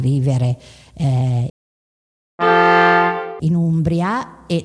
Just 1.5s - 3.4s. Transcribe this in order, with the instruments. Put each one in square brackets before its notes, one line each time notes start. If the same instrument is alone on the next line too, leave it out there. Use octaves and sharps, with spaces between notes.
[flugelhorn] F3 [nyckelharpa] G4 A4